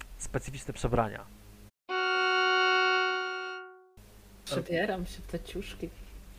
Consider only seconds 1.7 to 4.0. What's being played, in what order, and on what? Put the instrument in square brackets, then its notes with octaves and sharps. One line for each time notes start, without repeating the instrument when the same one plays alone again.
[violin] F#4 F6